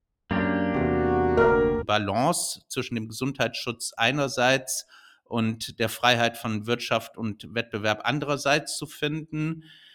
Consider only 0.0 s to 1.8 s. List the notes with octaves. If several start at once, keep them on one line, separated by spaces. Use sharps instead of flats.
F#2 A#3 D4 G4
E2 C3 F#4
F1 D2 A#4